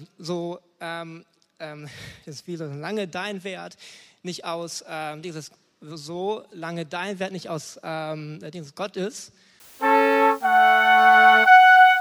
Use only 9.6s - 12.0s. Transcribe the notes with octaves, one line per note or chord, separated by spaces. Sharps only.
C#4 A4
A3 F#5
F#5